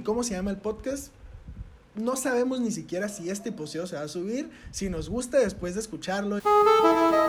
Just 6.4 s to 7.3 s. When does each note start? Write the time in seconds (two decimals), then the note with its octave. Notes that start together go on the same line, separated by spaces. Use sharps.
6.46 G#4
6.66 A4
6.83 E4
6.95 E4
7.12 D#5